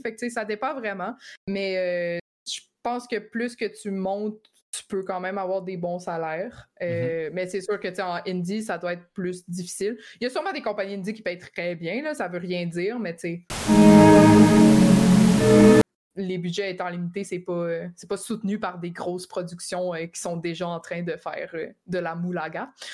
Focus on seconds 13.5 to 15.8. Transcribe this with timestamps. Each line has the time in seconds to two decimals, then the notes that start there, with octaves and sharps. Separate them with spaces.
13.64 A2 E3 G#3 D#4 G#4
14.52 C#3 F#3 A3
15.39 B2 G#3 D#4 A4